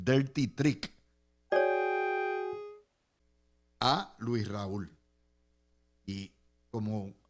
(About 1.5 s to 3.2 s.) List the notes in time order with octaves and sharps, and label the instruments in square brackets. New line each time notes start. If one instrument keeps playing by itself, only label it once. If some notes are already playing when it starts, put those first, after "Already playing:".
[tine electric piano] F#4 G#5 [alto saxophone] G#4 [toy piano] C#5 D5 [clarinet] G5